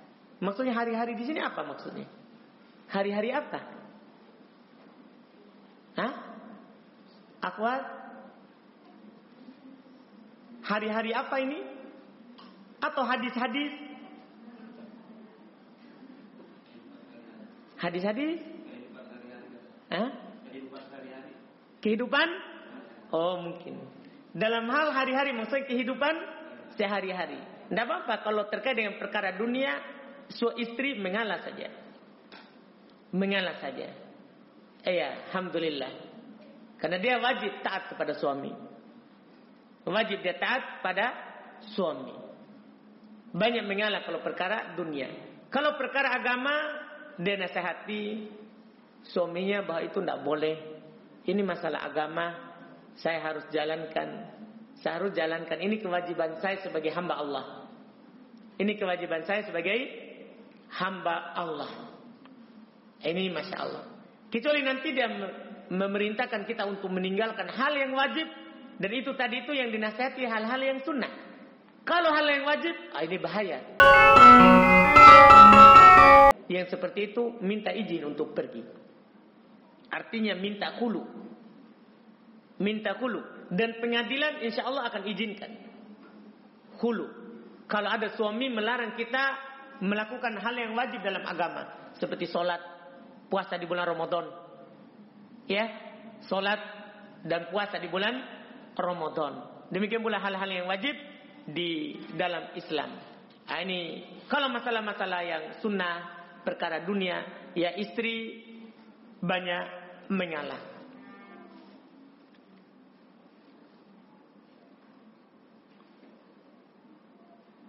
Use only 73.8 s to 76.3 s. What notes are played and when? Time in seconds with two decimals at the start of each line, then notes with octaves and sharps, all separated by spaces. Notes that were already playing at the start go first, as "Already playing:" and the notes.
Already playing: C#5 F#6
73.94 A4
74.16 B3 E6
74.40 F#3
74.62 G#4
74.85 D4
74.96 E6
75.07 C#4 D6
75.30 G#3 E6
75.53 C#5 E6
75.74 F#4 E6
75.97 C#4 D6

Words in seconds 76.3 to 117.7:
Yang seperti itu minta izin untuk pergi. Artinya minta kulu. Minta hulu dan pengadilan insya Allah akan izinkan. Hulu kalau ada suami melarang kita melakukan hal yang wajib dalam agama. Seperti sholat puasa di bulan Ramadan. Ya. Sholat dan puasa di bulan Ramadan. Demikian pula hal-hal yang wajib di dalam Islam. Nah, ini kalau masalah-masalah yang sunnah perkara dunia ya istri banyak mengalah